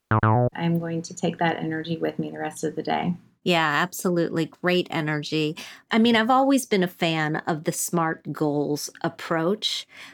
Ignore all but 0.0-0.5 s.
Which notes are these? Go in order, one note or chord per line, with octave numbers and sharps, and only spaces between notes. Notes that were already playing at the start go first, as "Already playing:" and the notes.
A2
A2
B2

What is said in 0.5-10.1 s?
I'm going to take that energy with me the rest of the day. Yeah, absolutely. Great energy. I mean, I've always been a fan of the SMART goals approach,